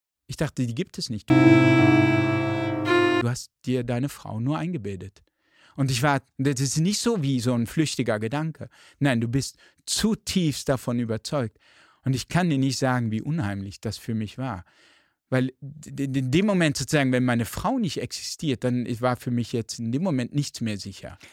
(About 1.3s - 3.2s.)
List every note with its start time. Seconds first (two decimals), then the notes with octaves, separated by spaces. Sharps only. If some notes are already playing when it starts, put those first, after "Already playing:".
Already playing: G#2 C3 E4
1.42 A2
1.78 G#2
2.85 F4